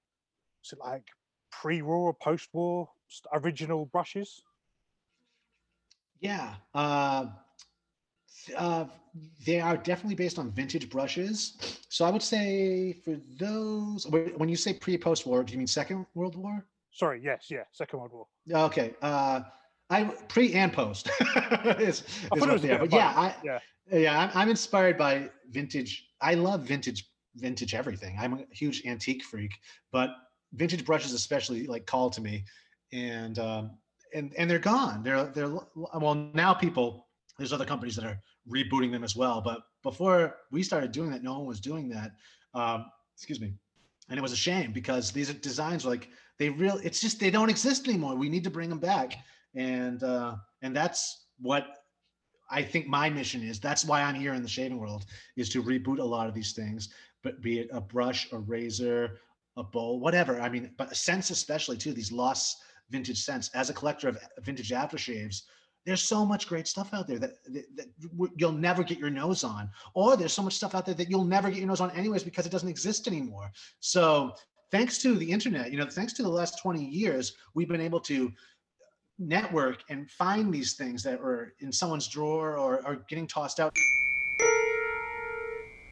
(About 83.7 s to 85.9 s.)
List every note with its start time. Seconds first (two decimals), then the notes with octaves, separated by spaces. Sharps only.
83.76 C#7 D7
84.40 A4 A#4 C7